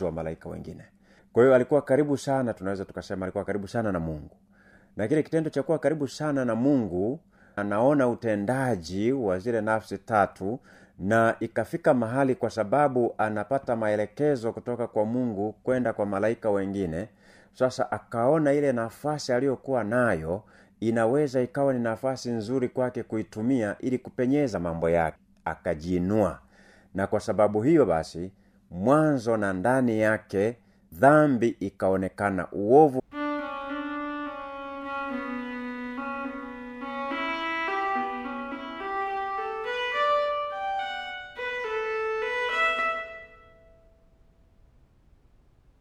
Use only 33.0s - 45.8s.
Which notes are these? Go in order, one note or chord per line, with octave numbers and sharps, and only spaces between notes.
D4
C#4
D4
C#4
C#4
B3
C#4
B3
C#4
E4
G4
B3
C#4
E4
G4
G4
A4
B4
D5
G5
F#5
B4
A4
B4
E5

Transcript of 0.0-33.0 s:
wa malaika wengine. Kwa hiyo alikuwa karibu sana tunaweza tukasema alikuwa karibu sana na mungu na kile kitendo cha kuwa karibu sana na mungu anaona utendaji wa zile nafsi tatu na ikafika mahali kwa sababu anapata maelekezo kutoka kwa mungu kwenda kwa malaika wengine. Sasa akaona ile nafasi aliyokuwa nayo inaweza ikawa ni nafasi nzuri kwake kuitumia ili kupenyeza mambo yake. Akajiinua. Na kwa sababu hiyo basi mwanzo na ndani yake dhambi ikaonekana uovu